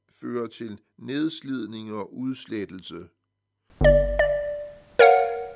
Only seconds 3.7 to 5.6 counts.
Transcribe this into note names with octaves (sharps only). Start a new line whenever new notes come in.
G1 D5
D5
A#4 C#5 F5 F#5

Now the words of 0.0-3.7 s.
fører til nedslidning og udslettelse.